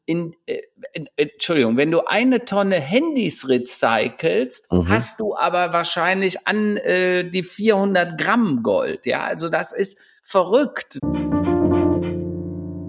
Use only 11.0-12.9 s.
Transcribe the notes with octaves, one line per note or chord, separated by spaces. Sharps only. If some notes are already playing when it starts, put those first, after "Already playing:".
D#2 D3 F3 D4
F#2 D3 F3 D4
D4 F4
F#2 D3 F3 D#4
D4 F4
D#4
D3 F3